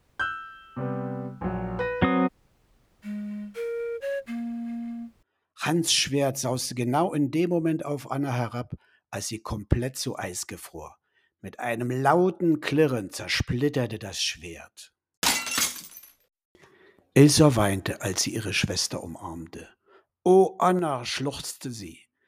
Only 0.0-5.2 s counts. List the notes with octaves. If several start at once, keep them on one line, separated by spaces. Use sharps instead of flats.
E6 F#6 G6
C3 G3 B3
A#1 A#2 F#3
B4 A#6
F#3 C4 D#6
G#3
A#4
C#5
A#3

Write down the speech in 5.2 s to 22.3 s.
Hans Schwert sauste genau in dem Moment auf Anna herab, als sie komplett zu Eis gefror. Mit einem lauten Klirren zersplitterte das Schwert. Elsa weinte, als sie ihre Schwester umarmte. Oh, Anna, schluchzte sie.